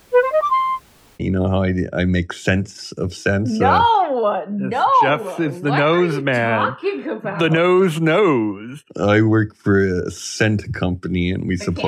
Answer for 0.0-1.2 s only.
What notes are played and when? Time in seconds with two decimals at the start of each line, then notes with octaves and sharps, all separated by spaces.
0.14 B4
0.23 C5
0.32 D#5
0.41 D6
0.51 C6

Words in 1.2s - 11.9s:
You know how I, I make sense of scents? Uh, No, no. Jeff is the What nose man. The nose knows. I work for a scent company and we The supply.